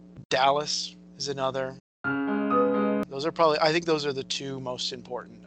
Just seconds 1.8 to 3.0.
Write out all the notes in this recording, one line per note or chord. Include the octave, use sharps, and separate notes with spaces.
C#3 F6
G#3
B3 D#6
G#3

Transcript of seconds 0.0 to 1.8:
Dallas is another.